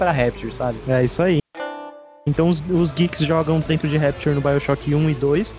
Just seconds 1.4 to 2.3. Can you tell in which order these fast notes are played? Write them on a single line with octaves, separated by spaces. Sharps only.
E3 C4 D4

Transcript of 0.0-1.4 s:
pra Rapture, sabe? É isso aí.